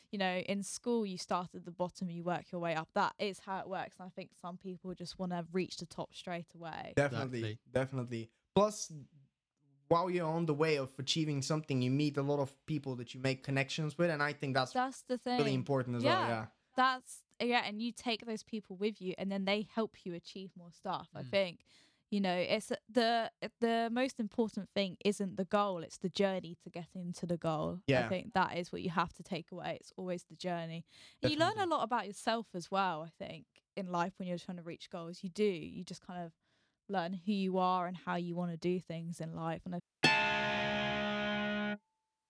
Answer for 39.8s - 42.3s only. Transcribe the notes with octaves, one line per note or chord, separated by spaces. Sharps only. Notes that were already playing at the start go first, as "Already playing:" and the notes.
G#3 F4 A5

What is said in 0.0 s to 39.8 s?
you know in school you start at the bottom. You work your way up. That is how it works. And I think some people just want to reach the top straight away. Definitely, Exactly. definitely. Plus, while you're on the way of achieving something, you meet a lot of people that you make connections with, and I think that's, That's the thing. really important as well. Yeah. Yeah, that's yeah and you take those people with you and then they help you achieve more stuff i Mm. think you know it's the the most important thing isn't the goal it's the journey to get into the goal Yeah. i think that is what you have to take away it's always the journey and you learn a lot about yourself as well i think in life when you're trying to reach goals you do you just kind of learn who you are and how you want to do things in life and i